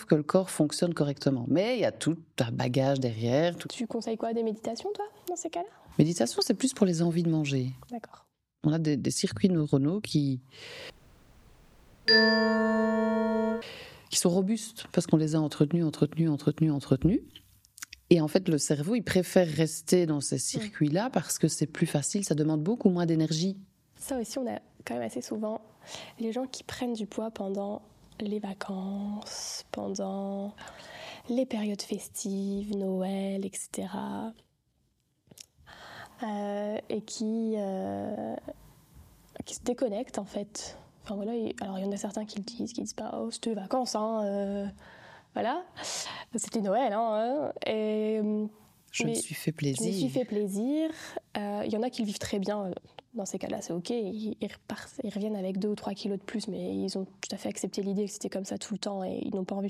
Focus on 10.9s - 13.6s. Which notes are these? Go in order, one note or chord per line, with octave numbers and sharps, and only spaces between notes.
A3 A4 A#4 A6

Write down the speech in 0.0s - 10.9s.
que le corps fonctionne correctement. Mais il y a tout un bagage derrière. Tout... Tu conseilles quoi Des méditations, toi, dans ces cas-là? Méditation, c'est plus pour les envies de manger. D'accord. On a des, des circuits neuronaux qui,